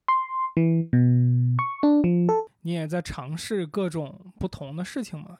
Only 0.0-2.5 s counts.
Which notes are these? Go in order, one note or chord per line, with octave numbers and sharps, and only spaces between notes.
C6
E3
B2
C#6
D4
F3
A4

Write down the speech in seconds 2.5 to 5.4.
你也在尝试各种不同的事情吗？